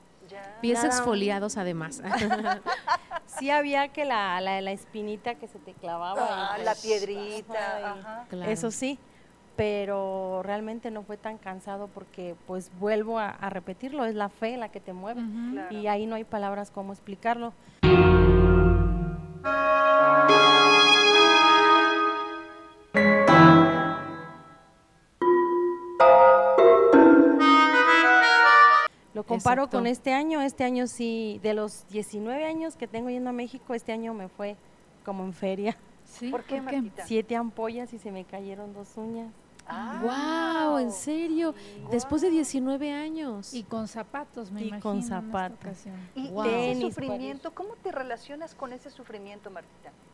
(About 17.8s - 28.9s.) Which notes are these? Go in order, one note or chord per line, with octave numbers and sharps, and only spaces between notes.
G1 F2 D#3 F3 F#4
C#4 D#5
D3
G#4 G#5
D#4 E4
G#3 C#5 B6
G1 E3 E4 G5
F4
C5 E5 F5 G#5 A#5 D#6
F#4 G4 A#4 E5
C#4 D4 E4 B4 D#5
D#4
B4
E4
F#5
A#4
D5
D#5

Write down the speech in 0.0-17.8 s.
ya. Pies Nada. exfoliados además. Sí había que la, la, la espinita que se te clavaba. Ah, y la pues, piedrita. ajá, y- ajá. Claro. Eso sí, pero realmente no fue tan cansado porque pues vuelvo a, a repetirlo, es la fe la que te mueve. Claro. y ahí no hay palabras como explicarlo.